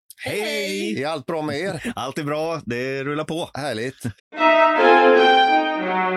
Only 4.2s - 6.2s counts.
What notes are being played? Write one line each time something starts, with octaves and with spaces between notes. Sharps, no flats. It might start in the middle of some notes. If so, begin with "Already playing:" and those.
D#4 E5
C4 F4 A4 G#5
G5
D#4
F#3